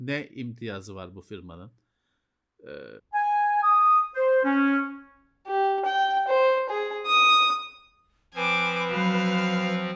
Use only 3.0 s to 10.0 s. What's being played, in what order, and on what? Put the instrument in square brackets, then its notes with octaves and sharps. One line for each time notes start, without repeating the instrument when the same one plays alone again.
[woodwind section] G#5
D#6
C5
C#4
[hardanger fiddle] G4
G5
C5
G#4
D#6
[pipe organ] F3 C4 [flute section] B4 [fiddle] G#5 D6
[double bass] F#3 [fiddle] F5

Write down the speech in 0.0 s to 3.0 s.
Ne imtiyazı var bu firmanın? Ee,